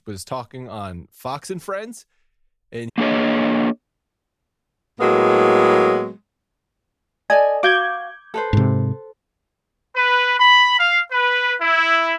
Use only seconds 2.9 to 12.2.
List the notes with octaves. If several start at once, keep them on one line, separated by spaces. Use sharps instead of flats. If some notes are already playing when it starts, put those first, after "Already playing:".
A#3 D4 G#4 A4 C#5 D#5
A2 F#3 G#3 A#3 B3
A4 D5 D#5 G#5
F#4 F5 D6 G6 G#6
A4 B4 C5
G#2 C3
B4
B5
F5
B4
E4